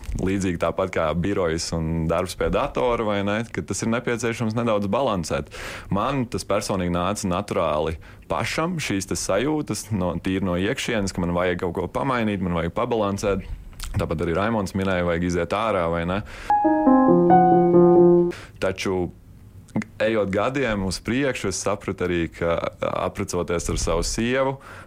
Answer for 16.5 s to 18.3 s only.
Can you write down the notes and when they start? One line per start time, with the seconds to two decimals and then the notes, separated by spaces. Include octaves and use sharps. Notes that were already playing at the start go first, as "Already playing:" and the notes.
Already playing: G#5
16.64 D#4
16.86 C4
17.08 F3
17.30 F3 F#5
17.52 F3
17.73 F3
17.96 F3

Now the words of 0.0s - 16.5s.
līdzīgi tāpat kā birojas un darbs darbs pie datora, vai ne? Tas ir nepieciešams nedaudz balansēt. Man tas personīgi nāca naturāli pašam, šīs sajūtas no, tīri no iekšienes, ka man vajag kaut ko pamainīt, man vajag pabalansēt. Tāpat arī Raimons minēja, vajag iziet ārā vai ne.